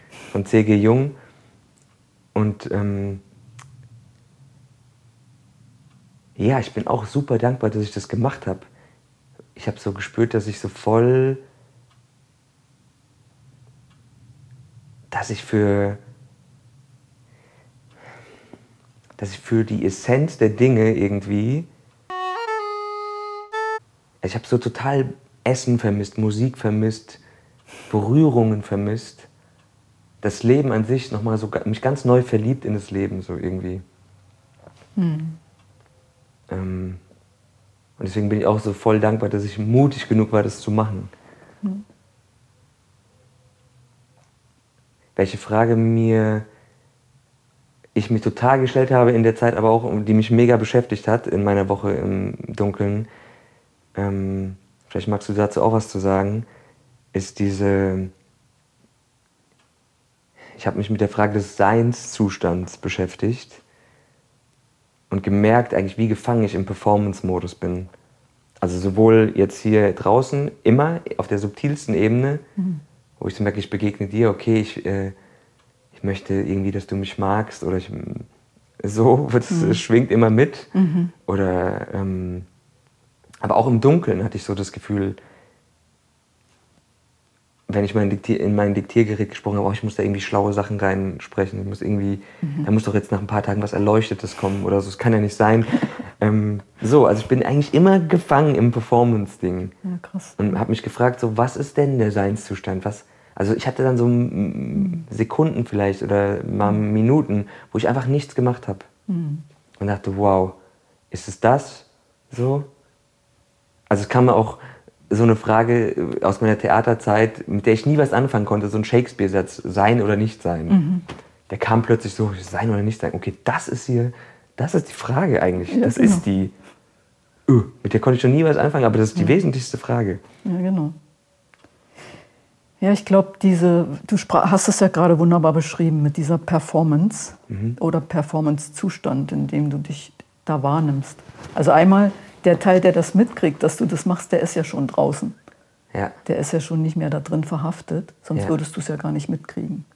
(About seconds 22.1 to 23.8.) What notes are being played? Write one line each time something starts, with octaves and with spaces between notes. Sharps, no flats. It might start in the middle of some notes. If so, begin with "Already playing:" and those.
Already playing: F#4
A#4
A4
G#4
A4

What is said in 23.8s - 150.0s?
ich habe so total Essen vermisst, Musik vermisst, Berührungen vermisst, das Leben an sich nochmal so, mich ganz neu verliebt in das Leben so irgendwie. Hm. Ähm, und deswegen bin ich auch so voll dankbar, dass ich mutig genug war, das zu machen. Hm. Welche Frage mir ich mich total gestellt habe in der Zeit, aber auch die mich mega beschäftigt hat in meiner Woche im Dunkeln, ähm, vielleicht magst du dazu auch was zu sagen, ist diese, ich habe mich mit der Frage des Seinszustands beschäftigt und gemerkt eigentlich, wie gefangen ich im Performance-Modus bin. Also sowohl jetzt hier draußen, immer auf der subtilsten Ebene, mhm. wo ich so merke, ich begegne dir, okay, ich... Äh, ich möchte irgendwie, dass du mich magst oder ich, so, das mhm. schwingt immer mit. Mhm. Oder, ähm, aber auch im Dunkeln hatte ich so das Gefühl, wenn ich mein Diktier, in mein Diktiergerät gesprochen habe, oh, ich muss da irgendwie schlaue Sachen reinsprechen. Ich muss irgendwie, mhm. da muss doch jetzt nach ein paar Tagen was Erleuchtetes kommen oder so. Das kann ja nicht sein. ähm, so, also ich bin eigentlich immer gefangen im Performance-Ding. Ja, krass. Und habe mich gefragt, so, was ist denn der Seinszustand? Was, also ich hatte dann so Sekunden vielleicht oder mal Minuten, wo ich einfach nichts gemacht habe. Mhm. Und dachte, wow, ist es das so? Also es kam mir auch so eine Frage aus meiner Theaterzeit, mit der ich nie was anfangen konnte, so ein Shakespeare-Satz, sein oder nicht sein. Mhm. Der kam plötzlich so, sein oder nicht sein. Okay, das ist hier, das ist die Frage eigentlich. Ja, das genau. ist die, uh, mit der konnte ich schon nie was anfangen, aber das ist die ja. wesentlichste Frage. Ja, genau. Ja, ich glaube, diese, du hast es ja gerade wunderbar beschrieben mit dieser Performance mhm. oder Performance-Zustand, in dem du dich da wahrnimmst. Also einmal der Teil, der das mitkriegt, dass du das machst, der ist ja schon draußen. Ja. Der ist ja schon nicht mehr da drin verhaftet, sonst ja. würdest du es ja gar nicht mitkriegen.